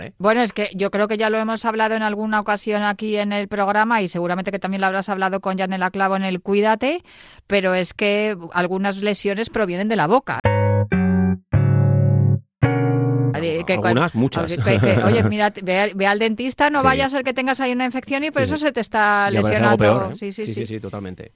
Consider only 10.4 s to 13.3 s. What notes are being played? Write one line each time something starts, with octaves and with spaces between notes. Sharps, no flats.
G#2 B4 C#5 A#5
F#2 B2 F#3 G4
G#2 C#3 F#3
B2 D3 C#4 A#4 F#5